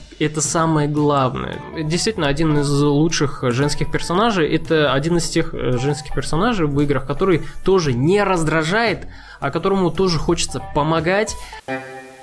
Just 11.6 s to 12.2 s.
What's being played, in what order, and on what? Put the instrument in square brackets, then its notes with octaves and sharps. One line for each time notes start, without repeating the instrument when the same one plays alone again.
[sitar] C3